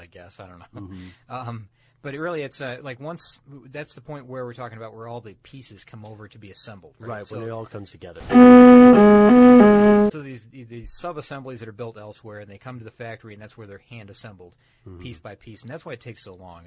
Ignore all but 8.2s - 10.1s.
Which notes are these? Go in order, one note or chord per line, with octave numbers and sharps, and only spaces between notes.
B3
G#3
B3
G#3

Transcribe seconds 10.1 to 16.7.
so these these sub assemblies that are built elsewhere, and they come to the factory, and that's where they're hand assembled, piece by piece, and that's why it takes so long.